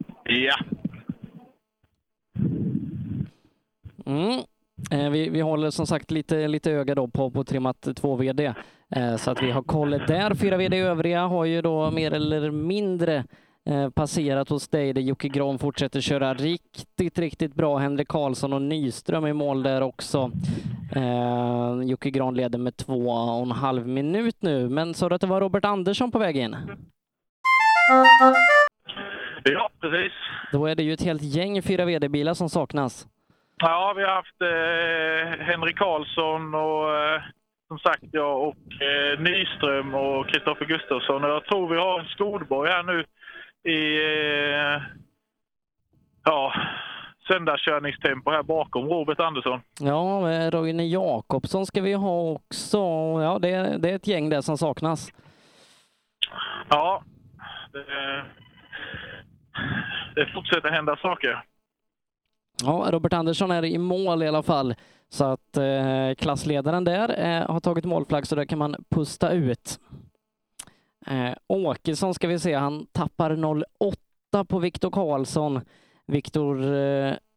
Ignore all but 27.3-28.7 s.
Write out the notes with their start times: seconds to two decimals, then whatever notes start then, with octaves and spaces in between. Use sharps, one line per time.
27.45 C6
27.60 A5
27.76 F5
27.89 C4
28.04 A#5
28.20 C4
28.34 F5
28.49 D5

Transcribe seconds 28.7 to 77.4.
Ja, precis. Då är det ju ett helt gäng fyra VD-bilar som saknas. Ja, vi har haft eh, Henrik Karlsson och eh, som sagt jag och eh, Nyström och Kristoffer Gustafsson. Och jag tror vi har en Skolborg här nu i eh, ja, söndagskörningstempo här bakom Robert Andersson. Ja, Roine Jakobsson ska vi ha också. Ja, det, det är ett gäng där som saknas. Ja, det, det fortsätter hända saker. Ja, Robert Andersson är i mål i alla fall. Så att eh, klassledaren där eh, har tagit målflagg så där kan man pusta ut. Eh, Åkesson ska vi se, han tappar 08 på Viktor Karlsson. Viktor eh,